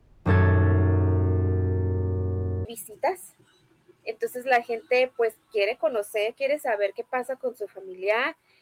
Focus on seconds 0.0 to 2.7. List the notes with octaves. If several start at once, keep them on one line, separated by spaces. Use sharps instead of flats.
D#1 F#2 A4 G#6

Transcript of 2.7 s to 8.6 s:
visitas, entonces la gente pues quiere conocer, quiere saber qué pasa con su familiar,